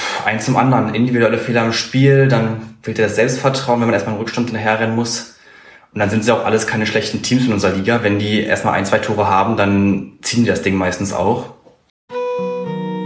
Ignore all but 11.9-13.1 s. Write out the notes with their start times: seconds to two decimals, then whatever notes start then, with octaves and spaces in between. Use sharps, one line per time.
12.10 B3 B4
12.38 F#3
12.66 D#3 A#4